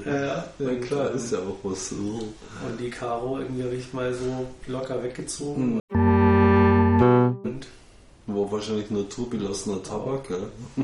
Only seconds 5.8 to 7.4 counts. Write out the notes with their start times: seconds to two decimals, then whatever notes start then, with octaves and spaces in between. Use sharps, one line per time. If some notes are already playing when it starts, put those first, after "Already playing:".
5.95 F#2 G3 A#3 A5
7.00 B2